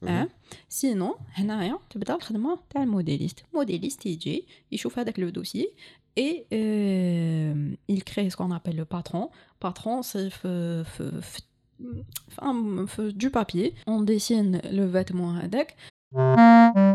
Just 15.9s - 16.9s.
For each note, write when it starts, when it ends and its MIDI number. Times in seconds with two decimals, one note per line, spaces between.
16.14 16.33 48
16.36 16.66 58
16.75 16.91 55